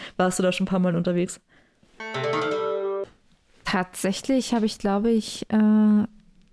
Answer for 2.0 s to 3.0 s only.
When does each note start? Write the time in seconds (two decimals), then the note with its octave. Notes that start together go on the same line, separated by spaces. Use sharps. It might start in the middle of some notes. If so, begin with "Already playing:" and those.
Already playing: A3
2.14 C3
2.20 D3 A4
2.33 D#3
2.41 F3
2.51 G3
2.82 G4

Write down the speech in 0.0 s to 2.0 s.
warst du da schon ein paar Mal unterwegs?